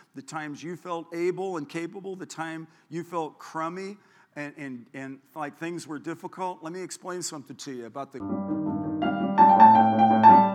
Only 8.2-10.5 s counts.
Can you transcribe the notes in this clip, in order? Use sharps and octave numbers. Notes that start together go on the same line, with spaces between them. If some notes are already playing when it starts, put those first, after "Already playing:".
Already playing: G2
G3
D#3
G2
D#3
G3 F5
G3
G3 A5
G5
A2 A5
A2 G5
A2
G5
A2
A5
G3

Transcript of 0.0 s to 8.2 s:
the times you felt able and capable, the time you felt crummy, and, and, and like things were difficult, let me explain something to you about the